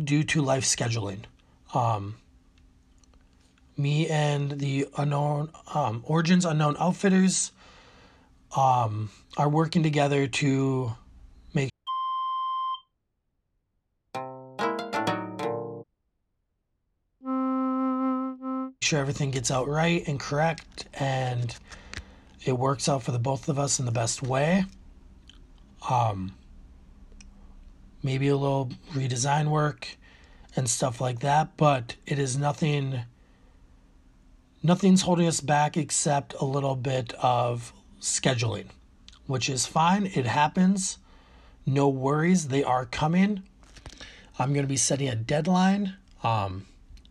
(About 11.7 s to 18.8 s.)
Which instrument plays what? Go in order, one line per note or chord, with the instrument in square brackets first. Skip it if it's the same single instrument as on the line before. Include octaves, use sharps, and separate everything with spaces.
[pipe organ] C6
[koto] C3
G#3 A#3 E4
F5
A2 A3 D4 F5
F#3 D#4 F#4 C#5 D5
A#2 D3
[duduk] C4
C4